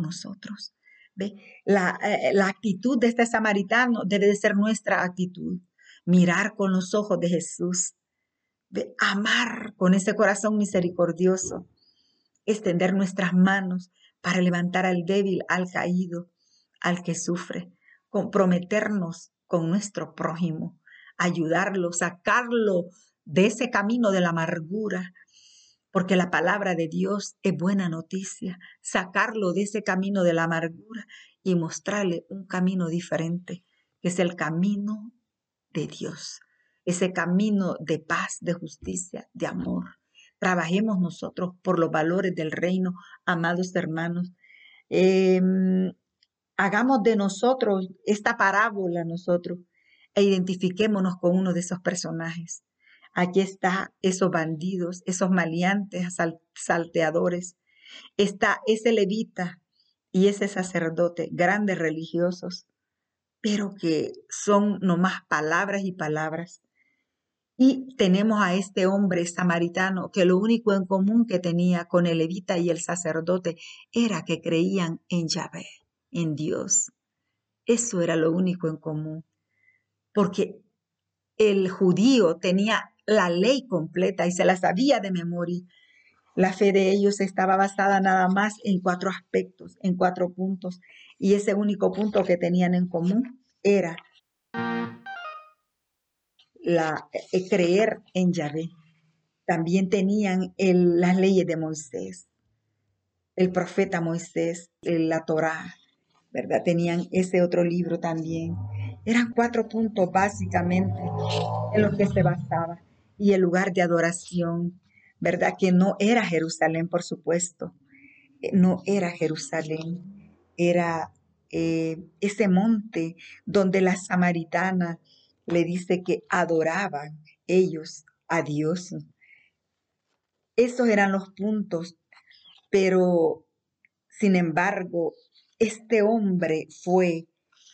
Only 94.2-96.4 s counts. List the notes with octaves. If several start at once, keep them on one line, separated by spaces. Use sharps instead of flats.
A#2 F3 A#3 G5
G5
F5
D#5